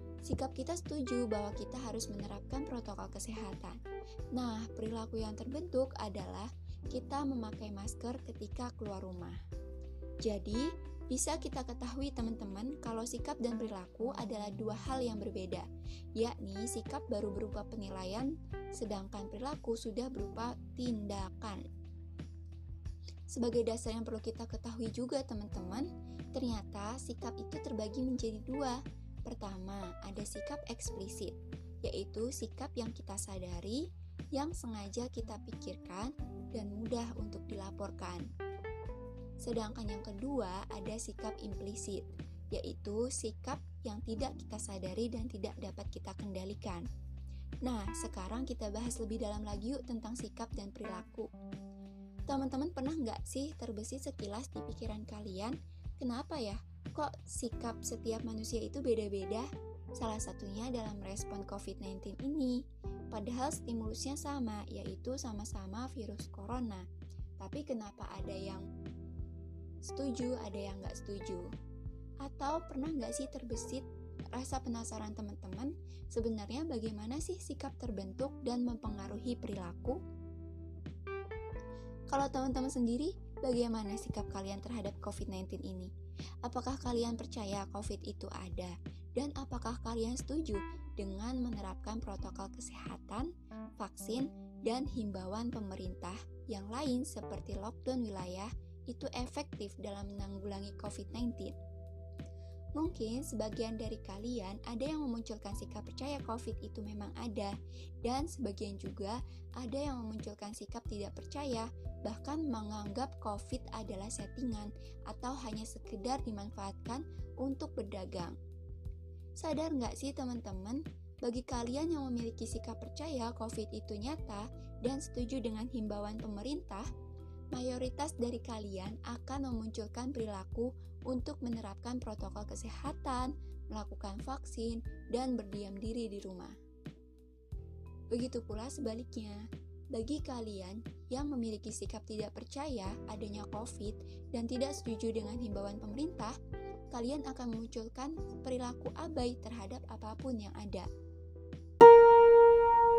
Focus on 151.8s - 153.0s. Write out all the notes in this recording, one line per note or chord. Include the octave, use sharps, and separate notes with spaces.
A#4